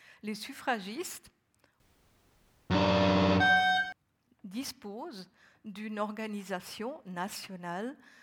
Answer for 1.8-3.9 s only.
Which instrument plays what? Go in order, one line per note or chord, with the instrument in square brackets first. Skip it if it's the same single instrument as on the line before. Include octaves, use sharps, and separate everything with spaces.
[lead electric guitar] F#2 D4
[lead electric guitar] F#5 [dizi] G6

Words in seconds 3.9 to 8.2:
disposent d'une organisation nationale